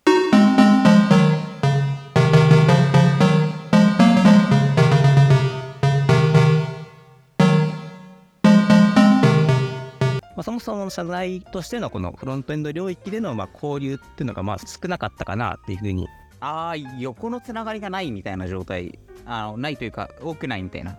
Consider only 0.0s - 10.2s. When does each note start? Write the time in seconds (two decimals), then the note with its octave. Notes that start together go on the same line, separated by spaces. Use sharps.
0.07 D#4 F#4
0.33 G#3 C4
0.59 G#3 C4
0.85 F3 G#3
1.11 D#3 F#3
1.63 C#3
2.16 C3 D#3
2.33 C3 D#3
2.51 C3 D#3
2.69 C#3 F3
2.95 C#3 F3
3.21 D#3 F#3
3.73 F3 G#3
3.99 F#3 A#3
4.16 F#3
4.25 F3 G#3
4.51 C#3
4.77 C3 D#3
4.91 C#3
5.04 C#3
5.17 C#3
5.30 C3
5.83 C#3
6.09 C3 D#3
6.35 C3 D#3
7.40 D#3 F#3
8.44 F3 G#3
8.70 F3 G#3
8.96 G#3 C4
9.23 C3 D#3
9.49 C3
10.01 C3